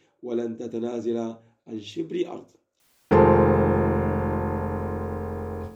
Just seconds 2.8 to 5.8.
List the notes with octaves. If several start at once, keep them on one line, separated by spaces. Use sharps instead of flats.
F1 D#3 G#3 F4 C5 A5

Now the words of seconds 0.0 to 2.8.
ولن تتنازل عن شبر أرض